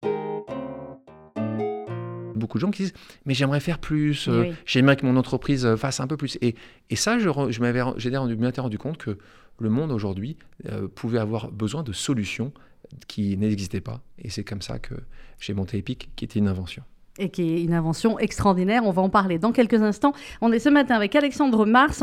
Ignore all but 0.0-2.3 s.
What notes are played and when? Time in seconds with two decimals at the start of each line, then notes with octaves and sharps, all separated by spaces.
0.03 D#3 G#3 G4 G#4 A#4
0.47 D2 C#3 C4
1.07 D#2
1.36 A2 A3 D4
1.59 G#4 F5 F#5
1.87 A#2 F3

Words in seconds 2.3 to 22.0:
beaucoup de gens qui disent Mais j'aimerais faire plus, euh, Oui. j'aimerais que mon entreprise euh, fasse un peu plus. Et, et ça, je, je m'avais rendu compte que le monde aujourd'hui euh, pouvait avoir besoin de solutions qui n'existaient pas. Et c'est comme ça que j'ai monté Epic, qui était une invention. Et qui est une invention extraordinaire. On va en parler dans quelques instants. On est ce matin avec Alexandre Mars.